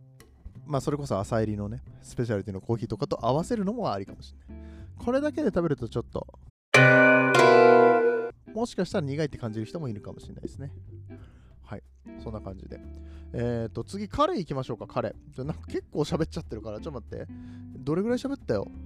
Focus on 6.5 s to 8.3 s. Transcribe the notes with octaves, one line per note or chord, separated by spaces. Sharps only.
C3 B4 D5 D#5
B2 E4 F4 A#4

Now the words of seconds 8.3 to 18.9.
もしかしたら苦いって感じる人もいるかもしれないですね。はい。そんな感じで。えっ、ー、と次カレー行きましょうかカレーちょなんか結構喋っちゃってるからちょっと待って。どれぐらい喋ったよ？